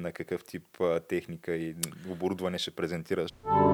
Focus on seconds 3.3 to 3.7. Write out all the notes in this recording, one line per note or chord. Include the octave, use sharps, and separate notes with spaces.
F#2 D3 G3 A4